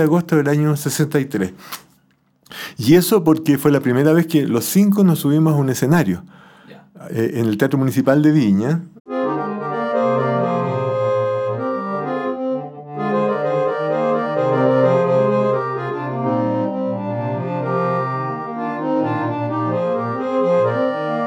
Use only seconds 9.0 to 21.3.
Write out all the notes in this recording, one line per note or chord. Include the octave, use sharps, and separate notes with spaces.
C4 F4 G#4
D3 D#4 G4
G#3 G4 A#4
D3 G4 A#4
A#3 A#4 D5
A#3
G#4 C5
C3
A#3 A#4 D5
F3 A#4
G#4 C5
C3
A#2 G#4 C5
A#2
A#2
A#2
A#2
A#2
C4 G4 A#4
G3
D3
C4 F4 G#4
C4
C4
D3
D3
D3
G#3 F4 G#4
D3 G#4 C5
D3 A#4 D5
D#3 G#4 C5
D#3
A#4 D5
D#3
A#3 G#4 C5
D#3
A#4 D5
D#3
C3 G#4 C5
C4 A#4 D5
C3 A#4 D5
F3 G#4 C5
C3
G#4 C5
G#3
C3 G#4 C5
C3
G4 A#4
C3
C3 F4 G#4
C3 D4 F4
A#3
A#2 C4 D#4
G3
G3
G3 C4
A#2
D4
A#2
C3 D4
F3
D4
C3
F3 G4 A#4
C3
C3
D#3
A#3
A#3
D#3 D4 F4
D#3
C4 D#4
D#3
A#2 D4 F4
A#2 D#4
D4
A#2
A#2 D#4 G4
F3
G#4 C5
A#3
A#2 G4 A#4
C4
G#4 C5
C4
F3 G#4 C5
A#2
A#4 D5
C4
D#3
A#3